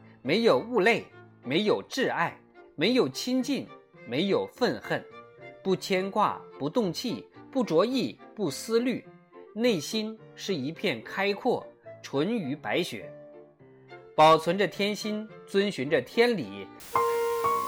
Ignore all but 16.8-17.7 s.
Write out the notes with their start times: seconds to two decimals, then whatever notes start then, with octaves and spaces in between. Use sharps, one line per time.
16.95 A#4 C6
17.44 C#6